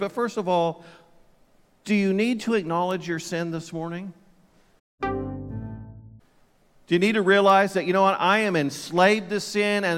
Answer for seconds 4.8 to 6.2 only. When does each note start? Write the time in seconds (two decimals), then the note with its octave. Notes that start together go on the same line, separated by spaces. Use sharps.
5.02 G1 G2 D3 C4 G4
5.50 A1 A2 A3